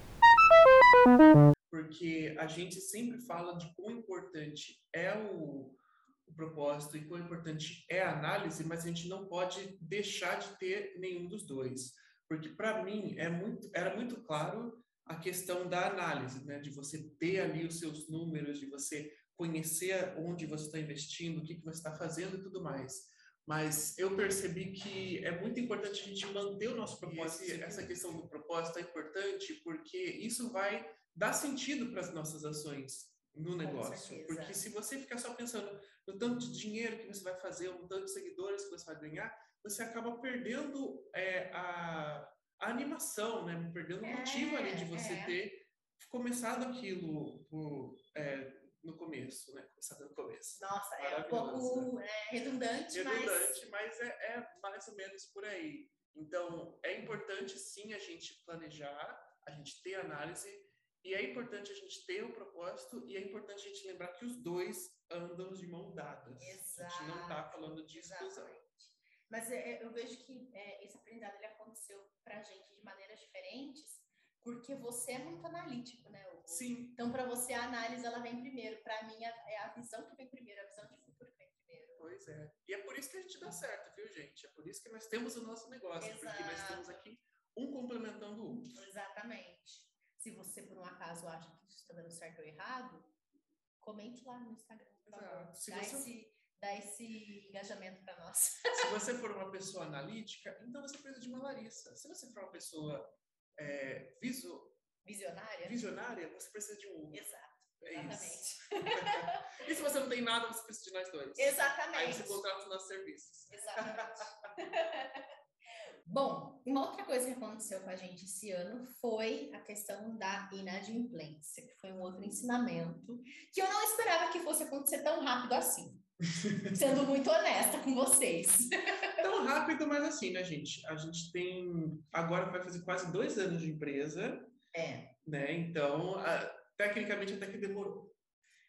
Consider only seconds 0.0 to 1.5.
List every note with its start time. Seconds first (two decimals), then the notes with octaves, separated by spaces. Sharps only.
0.22 A#5
0.37 E6
0.51 E5
0.66 C5
0.81 B5
0.93 B4
1.06 B3
1.19 D#4
1.34 D3